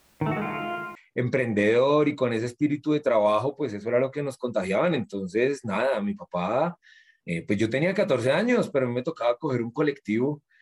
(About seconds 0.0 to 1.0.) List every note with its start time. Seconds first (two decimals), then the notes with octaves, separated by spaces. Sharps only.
0.21 D#3
0.26 A3
0.31 F#4
0.37 G#3
0.42 F4